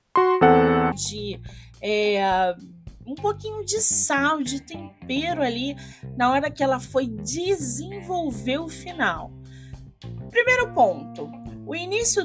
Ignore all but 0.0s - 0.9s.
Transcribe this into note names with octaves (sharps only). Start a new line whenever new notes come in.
F#4 C6
E2 C4 A4 F#5